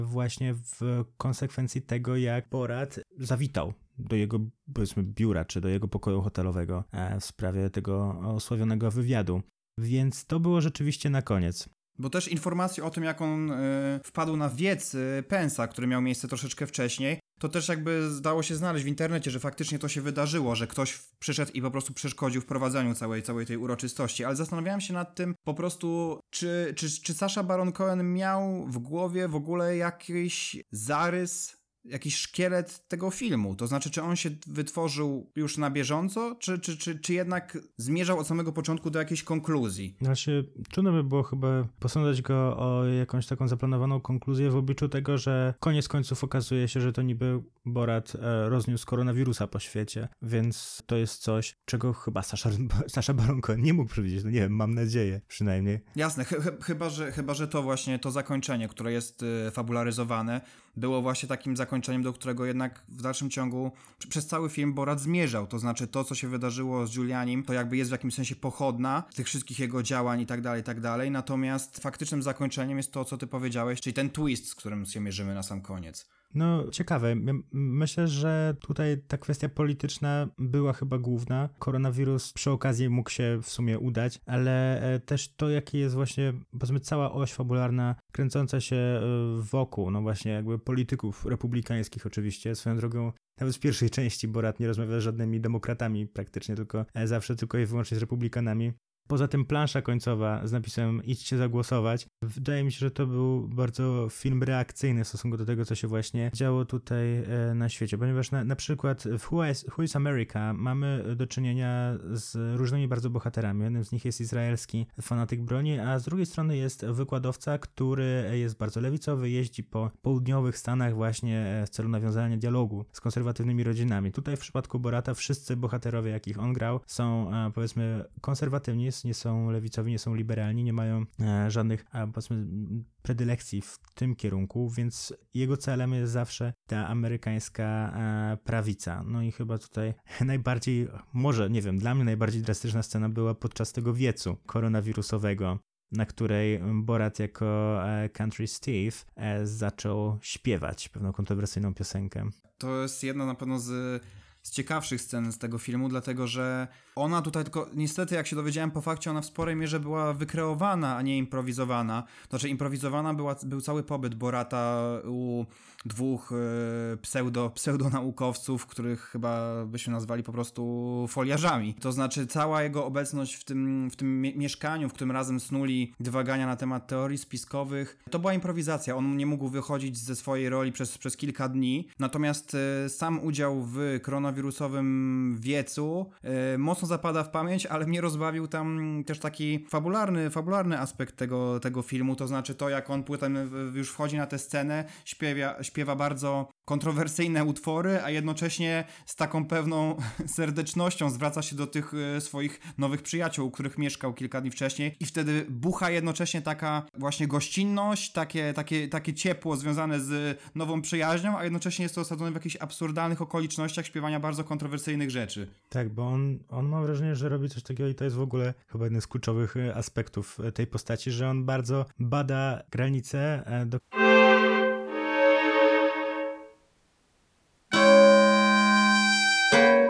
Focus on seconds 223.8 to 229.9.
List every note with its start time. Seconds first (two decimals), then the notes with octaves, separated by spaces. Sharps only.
223.95 A3 G4 C5
224.90 D#4 A4 C#5
227.73 G#3 E4 C#5 G5
229.52 A#3 B4 C#5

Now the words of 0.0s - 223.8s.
właśnie w konsekwencji tego, jak Borat zawitał do jego, powiedzmy, biura, czy do jego pokoju hotelowego e, w sprawie tego osławionego wywiadu. Więc to było rzeczywiście na koniec. Bo też informacje o tym, jak on y, wpadł na wiec y, Pensa, który miał miejsce troszeczkę wcześniej, to też jakby zdało się znaleźć w internecie, że faktycznie to się wydarzyło, że ktoś przyszedł i po prostu przeszkodził w prowadzeniu całej, całej tej uroczystości. Ale zastanawiałem się nad tym po prostu, czy, czy, czy Sasha Baron Cohen miał w głowie w ogóle jakiś zarys jakiś szkielet tego filmu. To znaczy, czy on się wytworzył już na bieżąco, czy, czy, czy, czy jednak zmierzał od samego początku do jakiejś konkluzji? Znaczy, trudno by było chyba posądzać go o jakąś taką zaplanowaną konkluzję w obliczu tego, że koniec końców okazuje się, że to niby Borat e, rozniósł koronawirusa po świecie, więc to jest coś, czego chyba Sasha, Sasha Baron Cohen nie mógł przewidzieć. No nie wiem, mam nadzieję przynajmniej. Jasne, ch chyba, że, chyba, że to właśnie to zakończenie, które jest y, fabularyzowane, było właśnie takim zakończeniem, do którego jednak w dalszym ciągu przez cały film Borat zmierzał. To znaczy to, co się wydarzyło z Julianim, to jakby jest w jakimś sensie pochodna tych wszystkich jego działań i tak dalej, i tak dalej. Natomiast faktycznym zakończeniem jest to, co ty powiedziałeś, czyli ten twist, z którym się mierzymy na sam koniec. No, ciekawe. Myślę, że tutaj ta kwestia polityczna była chyba główna. Koronawirus przy okazji mógł się w sumie udać, ale e, też to, jaki jest właśnie, powiedzmy, cała oś fabularna kręcąca się e, wokół, no właśnie jakby polityków republikańskich oczywiście. Swoją drogą nawet w pierwszej części Borat nie rozmawia z żadnymi demokratami praktycznie, tylko e, zawsze tylko i wyłącznie z republikanami. Poza tym plansza końcowa z napisem idźcie zagłosować. Wydaje mi się, że to był bardzo film reakcyjny w stosunku do tego, co się właśnie działo tutaj e, na świecie, ponieważ na, na przykład w Who is, Who is America mamy do czynienia z różnymi bardzo bohaterami. Jednym z nich jest izraelski fanatyk broni, a z drugiej strony jest wykładowca, który jest bardzo lewicowy, jeździ po południowych Stanach właśnie e, w celu nawiązania dialogu z konserwatywnymi rodzinami. Tutaj w przypadku Borata wszyscy bohaterowie, jakich on grał, są e, powiedzmy konserwatywni, nie są lewicowi, nie są liberalni, nie mają e, żadnych, powiedzmy, predylekcji w tym kierunku, więc jego celem jest zawsze ta amerykańska e, prawica. No i chyba tutaj najbardziej, może, nie wiem, dla mnie najbardziej drastyczna scena była podczas tego wiecu koronawirusowego, na której Borat jako e, Country Steve zaczął śpiewać pewną kontrowersyjną piosenkę. To jest jedna na pewno z z ciekawszych scen z tego filmu, dlatego że ona tutaj tylko, niestety jak się dowiedziałem po fakcie, ona w sporej mierze była wykreowana, a nie improwizowana. Znaczy improwizowana była, był cały pobyt Borata u dwóch e, pseudo, pseudonaukowców, których chyba byśmy nazwali po prostu foliarzami. To znaczy cała jego obecność w tym, w tym mieszkaniu, w którym razem snuli dywagania na temat teorii spiskowych, to była improwizacja. On nie mógł wychodzić ze swojej roli przez, przez kilka dni, natomiast e, sam udział w koronawirusie koronawirusowym wiecu e, mocno zapada w pamięć, ale mnie rozbawił tam też taki fabularny, fabularny aspekt tego, tego filmu, to znaczy to, jak on potem już wchodzi na tę scenę, śpiewa, śpiewa bardzo kontrowersyjne utwory, a jednocześnie z taką pewną serdecznością zwraca się do tych e, swoich nowych przyjaciół, u których mieszkał kilka dni wcześniej i wtedy bucha jednocześnie taka właśnie gościnność, takie, takie, takie ciepło związane z nową przyjaźnią, a jednocześnie jest to osadzone w jakichś absurdalnych okolicznościach śpiewania bardzo kontrowersyjnych rzeczy. Tak, bo on, on ma wrażenie, że robi coś takiego i to jest w ogóle chyba jeden z kluczowych e, aspektów e, tej postaci, że on bardzo bada granice, do